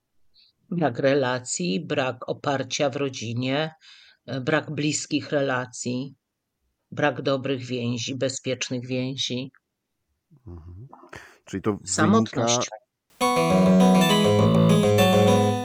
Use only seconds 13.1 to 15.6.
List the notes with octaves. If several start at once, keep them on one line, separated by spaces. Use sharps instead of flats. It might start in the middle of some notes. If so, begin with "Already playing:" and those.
B3 C#6
E3
F#2
F#2
B3
E3
A5
G#3 B5
G#2
A1
A1
G#3
G#2
F#3 A5
G#2
B3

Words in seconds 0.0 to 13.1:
Brak relacji, brak oparcia w rodzinie, e, brak bliskich relacji, brak dobrych więzi, bezpiecznych więzi. Mhm. Czyli to wynika,